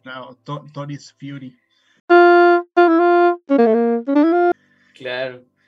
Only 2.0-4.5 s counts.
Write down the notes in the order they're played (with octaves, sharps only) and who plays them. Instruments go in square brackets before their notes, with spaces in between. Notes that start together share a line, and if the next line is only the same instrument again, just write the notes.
[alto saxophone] F4
F4
E4
F4
C#4
A#3
A3
A#3
C#4
D4
E4
F4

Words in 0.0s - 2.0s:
Claro, Thor, is Fury.